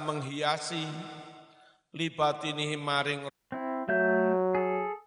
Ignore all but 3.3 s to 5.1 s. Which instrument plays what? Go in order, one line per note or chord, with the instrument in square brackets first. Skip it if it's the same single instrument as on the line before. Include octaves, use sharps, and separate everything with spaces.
[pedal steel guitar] C4 E4
[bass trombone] F#3 [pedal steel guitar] A3 E5 G6
[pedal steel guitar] G#4 A4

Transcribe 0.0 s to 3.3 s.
menghiasi libatinihi maring